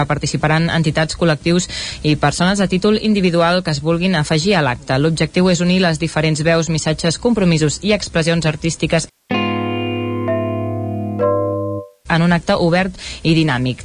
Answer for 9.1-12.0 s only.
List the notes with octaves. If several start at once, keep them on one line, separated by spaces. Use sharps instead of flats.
G#2 B3 F4
E5
B4 D5 C6